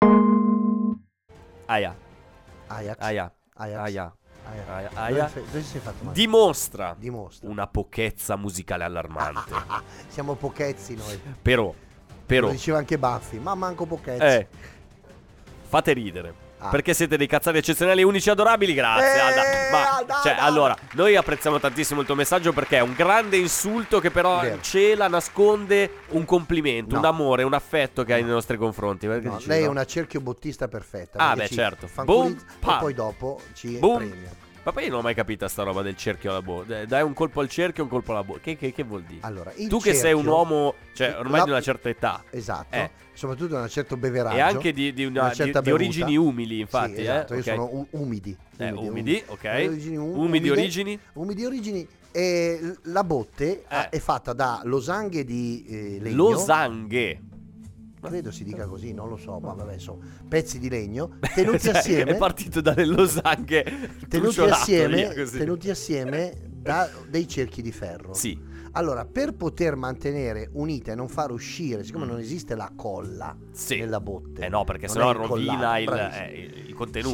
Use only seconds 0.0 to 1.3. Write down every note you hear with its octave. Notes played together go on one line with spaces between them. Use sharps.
G#3 A#3 C6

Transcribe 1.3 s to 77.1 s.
Aya. Ajax. Aya. Ajax. Aya. Ajax. Aya. Fatto male? Dimostra, Dimostra. una pochezza musicale allarmante. Ah, siamo pochezzi noi. però, però, Lo diceva anche Baffi, ma manco pochezzi. eh, fate ridere. Ah. Perché siete dei cazzari eccezionali, unici e adorabili, grazie Eh, Alda. Ma, Alda, cioè, Alda. allora, noi apprezziamo tantissimo il tuo messaggio perché è un grande insulto che però Vero. cela, nasconde un complimento, No. un amore, un affetto che hai nei nostri confronti. No, dici lei è no? una cerchiobottista perfetta. Ah, beh, certo. Boom, e poi dopo ci Boom. premia. Ma poi io non ho mai capito sta roba del cerchio alla bocca. Dai un colpo al cerchio e un colpo alla bocca. Che, che- che vuol dire? Allora, tu che sei un cerchio- uomo, cioè, ormai La- di una certa età. Esatto, Eh. soprattutto da un certo beveraggio. E anche di, di una- una di- di origini umili, infatti. Sì, eh, esatto, io ok. sono u- umidi. Eh, umidi, umidi, ok. Origini um- Umidi origini? Umidi origini. E l- la botte Eh. è fatta da losanghe di eh, legno. Losanghe. Credo si dica così, non lo so, ma vabbè, sono pezzi di legno tenuti Cioè, assieme. È partito dalle losanghe. tenuti assieme, tenuti assieme da dei cerchi di ferro. Sì. Allora, per poter mantenere unita e non far uscire, siccome non esiste la colla Sì. nella botte, Eh no, perché non sennò rovina il, eh, il contenuto.